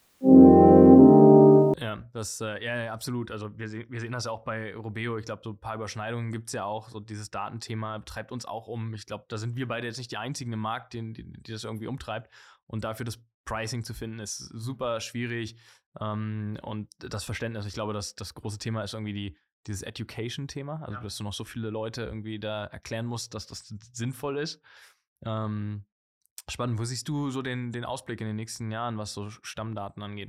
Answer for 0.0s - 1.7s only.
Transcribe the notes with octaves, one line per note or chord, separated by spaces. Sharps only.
F2 D#3 G3 C4
D3 A3 D#4 G4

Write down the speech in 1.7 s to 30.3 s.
Ja, das, äh, ja, ja, absolut. Also wir, se wir sehen das ja auch bei Robeo. Ich glaube, so ein paar Überschneidungen gibt es ja auch. So dieses Datenthema treibt uns auch um. Ich glaube, da sind wir beide jetzt nicht die einzigen im Markt, die, die, die das irgendwie umtreibt. Und dafür das Pricing zu finden, ist super schwierig. Ähm, und das Verständnis, ich glaube, das, das große Thema ist irgendwie die, dieses Education-Thema. Also, ja. dass du noch so viele Leute irgendwie da erklären musst, dass das sinnvoll ist. Ähm, Spannend. Wo siehst du so den, den Ausblick in den nächsten Jahren, was so Stammdaten angeht?